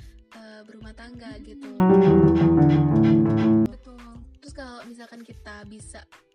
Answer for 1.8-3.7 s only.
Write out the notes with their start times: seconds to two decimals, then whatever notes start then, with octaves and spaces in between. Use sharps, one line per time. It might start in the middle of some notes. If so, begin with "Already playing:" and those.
Already playing: F#3
1.89 G3
2.07 E2
2.23 E2
2.41 E2
2.57 D3
2.75 D3
2.91 A2
3.08 E3
3.25 A2
3.42 A2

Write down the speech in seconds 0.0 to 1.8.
eh, berumah tangga gitu.